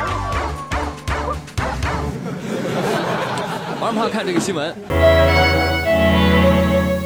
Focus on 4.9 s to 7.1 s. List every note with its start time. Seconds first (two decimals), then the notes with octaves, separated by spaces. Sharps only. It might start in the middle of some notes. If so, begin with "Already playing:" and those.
Already playing: E2 C#3 E3
5.00 E5
5.29 F#5
5.57 F#5
5.85 E2 C#3 F#3 A3 C#4 E5
6.14 B4
6.42 C#5